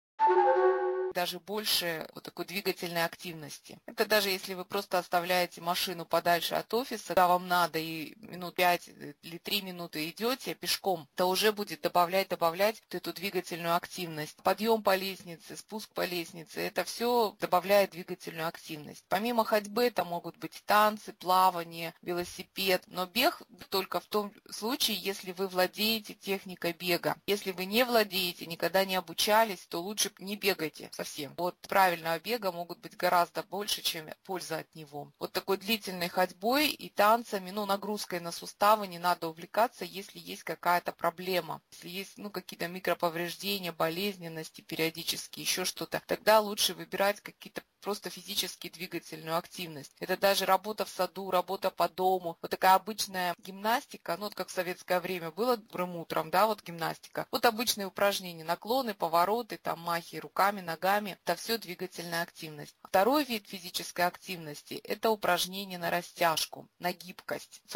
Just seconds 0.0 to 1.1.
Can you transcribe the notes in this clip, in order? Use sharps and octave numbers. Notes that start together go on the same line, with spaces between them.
A5
F#4
G#5
C5
F#4